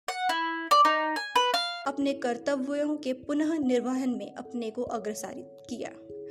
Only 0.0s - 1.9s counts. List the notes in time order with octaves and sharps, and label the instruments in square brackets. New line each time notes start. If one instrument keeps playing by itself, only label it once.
[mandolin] F#5
E4
D5
D#4
G#5
B4
F5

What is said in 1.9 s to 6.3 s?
अपने कर्तव्यों के पुनः निर्वहन में अपने को अग्रसारित किया।